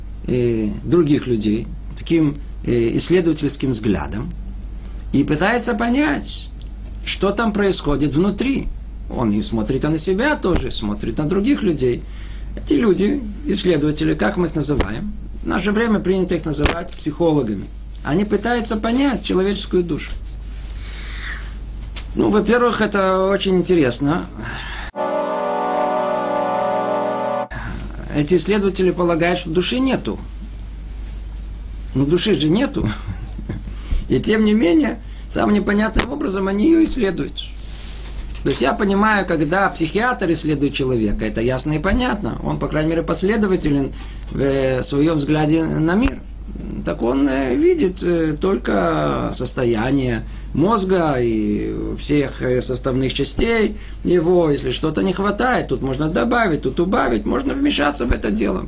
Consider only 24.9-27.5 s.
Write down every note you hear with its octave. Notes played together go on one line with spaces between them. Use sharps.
B2 F#3 G#3 B3 D4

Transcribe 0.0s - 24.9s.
э, других людей таким э, исследовательским взглядом и пытается понять, что там происходит внутри. Он и смотрит на себя тоже, смотрит на других людей. Эти люди, исследователи, как мы их называем? В наше время принято их называть психологами. Они пытаются понять человеческую душу. Ну, во-первых, это очень интересно.